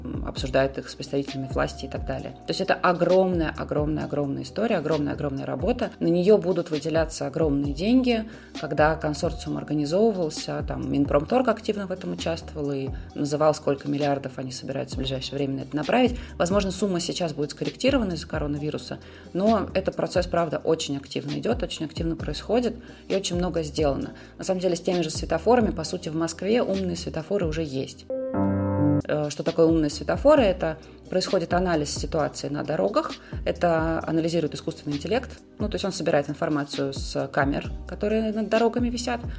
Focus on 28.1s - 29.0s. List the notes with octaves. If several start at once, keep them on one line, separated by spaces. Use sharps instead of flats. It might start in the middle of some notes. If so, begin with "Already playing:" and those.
Already playing: C4
G2
D3